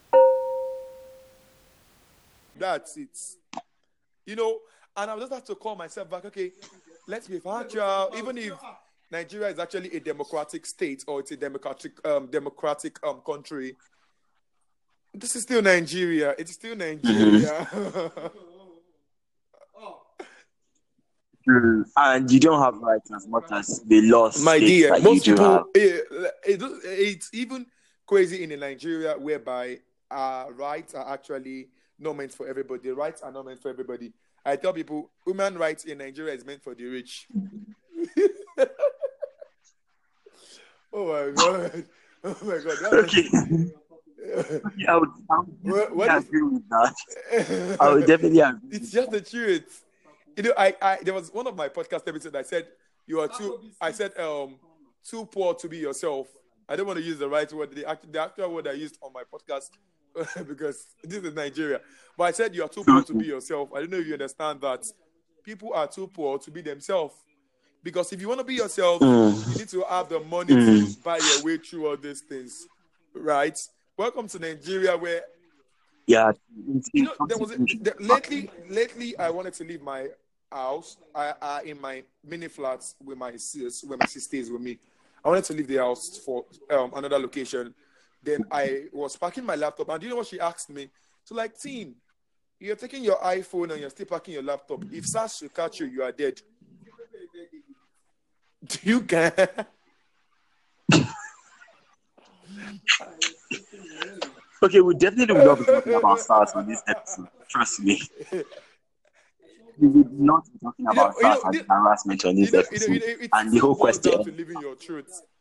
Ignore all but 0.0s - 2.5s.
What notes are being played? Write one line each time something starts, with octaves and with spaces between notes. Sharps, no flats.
C5 A#5